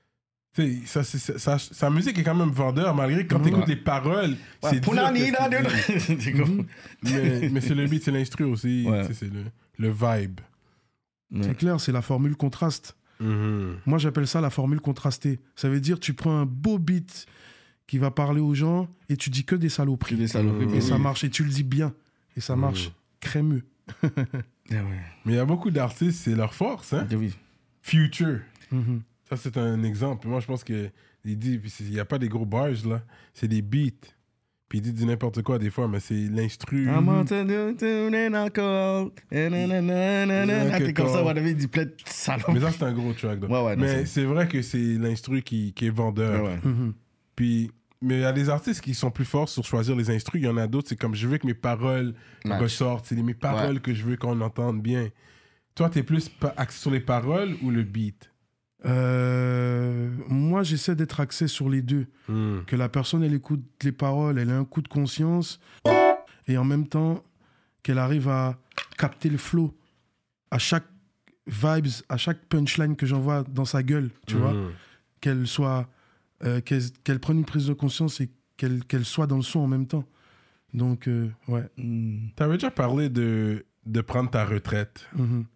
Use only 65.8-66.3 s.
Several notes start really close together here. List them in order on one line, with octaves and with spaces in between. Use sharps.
D4 E4 F#4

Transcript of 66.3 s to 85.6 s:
et en même temps, qu'elle arrive à capter le flow à chaque vibes, à chaque punchline que j'envoie dans sa gueule, tu vois. Hmm. Qu'elle soit, euh, qu'elle qu'elle prenne une prise de conscience et qu'elle qu'elle soit dans le son en même temps. Donc, euh, ouais. Hmm. T'avais déjà parlé de, de prendre ta retraite, Mhm.